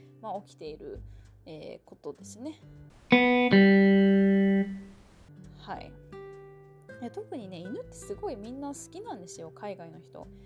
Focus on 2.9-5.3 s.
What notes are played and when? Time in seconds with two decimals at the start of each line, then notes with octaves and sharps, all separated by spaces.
3.12 B3
3.53 G3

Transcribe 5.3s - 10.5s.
はい。特にね犬ってすごいみんな好きなんですよ海外の人。